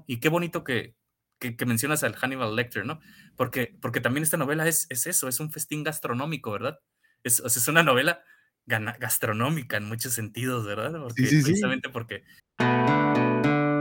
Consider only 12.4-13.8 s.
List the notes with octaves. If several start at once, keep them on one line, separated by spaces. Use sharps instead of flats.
B2 A3 F#4 B4
D3
B2
D3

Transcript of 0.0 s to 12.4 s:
Y qué bonito que, que, mencionas al Hannibal Lecter, ¿no? Porque, porque también esta novela es, es eso, es un festín gastronómico, ¿verdad? Es, es una novela gastronómica en muchos sentidos, ¿verdad? Porque, precisamente porque,